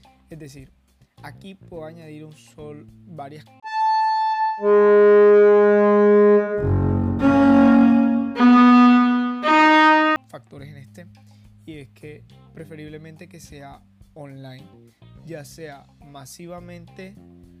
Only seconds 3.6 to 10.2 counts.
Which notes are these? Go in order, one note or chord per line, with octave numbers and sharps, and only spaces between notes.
A5
G#3
F#1
A#3 C#4
B3
D#4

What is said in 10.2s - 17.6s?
factores en este. Y es que preferiblemente que sea online. Ya sea masivamente